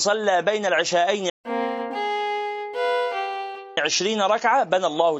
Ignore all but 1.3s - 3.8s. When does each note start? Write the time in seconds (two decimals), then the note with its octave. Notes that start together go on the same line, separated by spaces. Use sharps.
1.46 A#3 C4
1.92 G#4
2.74 B4 F5
3.13 G4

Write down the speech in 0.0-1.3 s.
صلى بين العشاءين